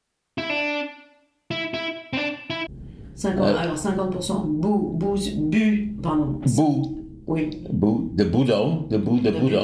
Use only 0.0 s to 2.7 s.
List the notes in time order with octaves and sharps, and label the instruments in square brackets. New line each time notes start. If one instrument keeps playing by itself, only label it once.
[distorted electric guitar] E4
D4
E4
E4
C4
D4
E4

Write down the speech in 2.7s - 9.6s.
50, Euh, alors 50% bou, bou, bu, pardon. Bu, Oui. bu, de Budo, de bu de